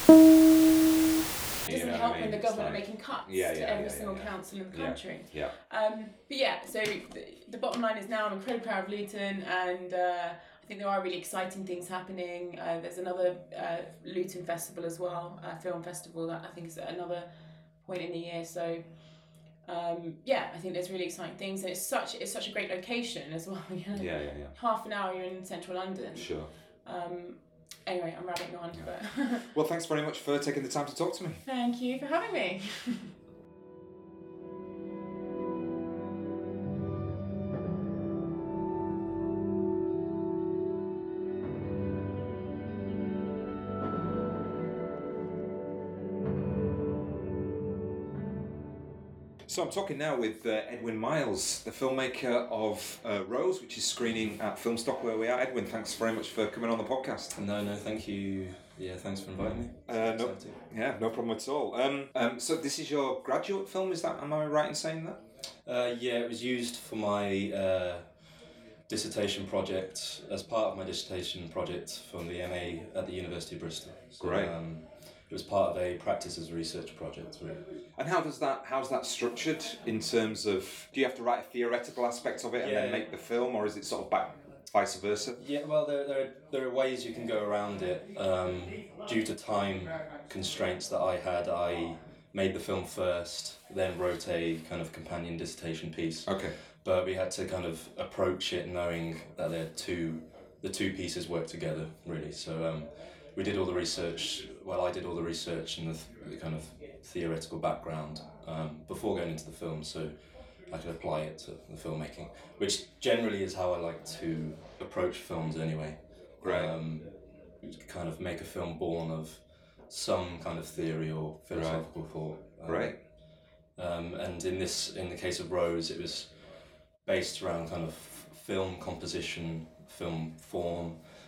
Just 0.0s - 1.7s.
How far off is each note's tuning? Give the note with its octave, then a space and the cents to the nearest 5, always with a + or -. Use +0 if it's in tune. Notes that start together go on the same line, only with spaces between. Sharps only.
D#4 +40